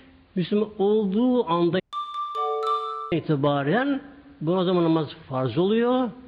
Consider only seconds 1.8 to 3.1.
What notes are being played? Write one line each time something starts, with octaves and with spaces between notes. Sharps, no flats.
D6
D6
A4 D5 F#5 D6
E6
D6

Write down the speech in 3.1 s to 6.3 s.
itibaren bu zaman namaz farz oluyor,